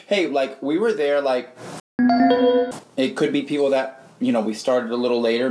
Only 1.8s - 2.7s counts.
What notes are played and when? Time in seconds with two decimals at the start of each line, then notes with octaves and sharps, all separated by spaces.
1.99 B3
2.09 F5
2.20 C4
2.30 B4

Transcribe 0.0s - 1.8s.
Hey, like we were there. Like